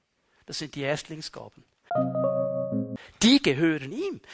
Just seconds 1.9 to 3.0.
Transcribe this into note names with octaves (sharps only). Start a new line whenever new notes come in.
F5
C3 F#3 C4 D#5
D#5
C#5
A#2 G#3 C4